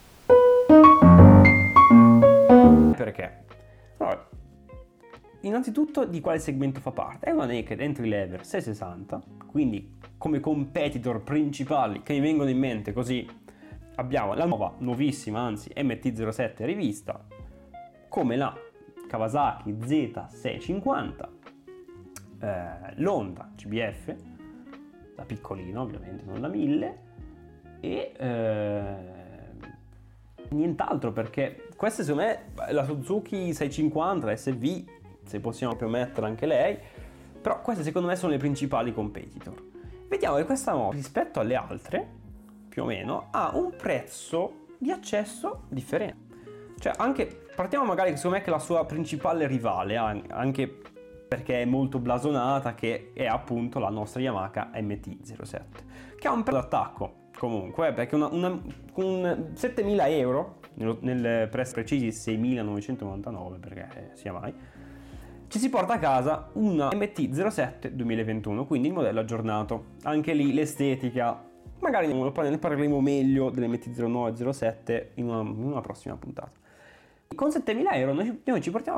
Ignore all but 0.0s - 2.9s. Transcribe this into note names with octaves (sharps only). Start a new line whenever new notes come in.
B4
D#4
C#6
F2
G1
C7
C#6
A#2
C#5
B3
D#2